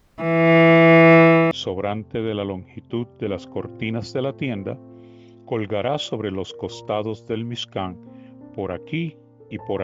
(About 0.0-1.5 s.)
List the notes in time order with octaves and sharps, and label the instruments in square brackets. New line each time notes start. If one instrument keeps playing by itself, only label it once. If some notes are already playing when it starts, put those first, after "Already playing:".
[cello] E3